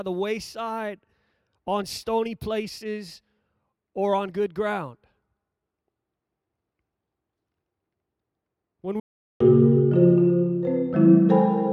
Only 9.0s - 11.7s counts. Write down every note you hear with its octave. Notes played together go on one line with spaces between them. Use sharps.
A#2 C#3 A#3 F#4 G#4 A#4
F3 F4 C5
F4
C4 B4 C5
D#3 F#3 G#3 E4
A4 A#4 C5 G5 G#5 B5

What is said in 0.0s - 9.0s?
the wayside, on stony places, or on good ground? When